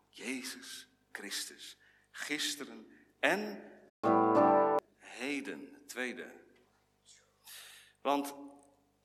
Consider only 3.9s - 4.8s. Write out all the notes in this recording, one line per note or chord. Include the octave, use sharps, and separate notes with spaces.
A2 G3 B3 E4
D3 G3 D4 A4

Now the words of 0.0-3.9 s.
Jezus Christus, gisteren en